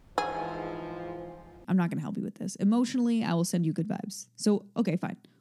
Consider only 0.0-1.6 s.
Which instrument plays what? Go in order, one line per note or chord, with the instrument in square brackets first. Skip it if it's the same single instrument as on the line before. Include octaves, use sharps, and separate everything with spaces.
[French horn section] G#2 E3 F3 [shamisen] G#4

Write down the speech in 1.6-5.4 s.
I'm not going to help you with this. Emotionally, I will send you good vibes. So, okay, fine.